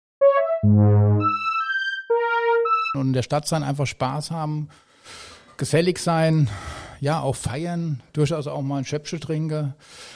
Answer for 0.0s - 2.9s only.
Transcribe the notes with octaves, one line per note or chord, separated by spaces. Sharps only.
C#5
E5
G#2
E6
G6
A#4
E6